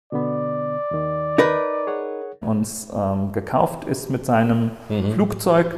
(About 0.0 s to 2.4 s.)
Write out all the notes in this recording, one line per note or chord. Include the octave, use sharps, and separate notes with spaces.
B2 D3 B3 D5
D#2 D#3
D#4 A#4 B4
G#4 C#5 F#5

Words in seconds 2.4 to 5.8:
uns ähm, gekauft, ist mit seinem mhm. Flugzeug